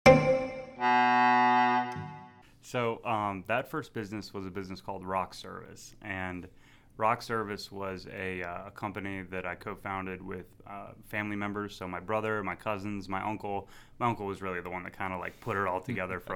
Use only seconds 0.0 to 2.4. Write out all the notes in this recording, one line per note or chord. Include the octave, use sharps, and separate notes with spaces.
C4
B2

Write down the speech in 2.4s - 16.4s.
So um, that first business was a business called Rock Service, and Rock Service was a, uh, a company that I co-founded with uh, family members. So my brother, my cousins, my uncle. My uncle was really the one that kind of like put it all together for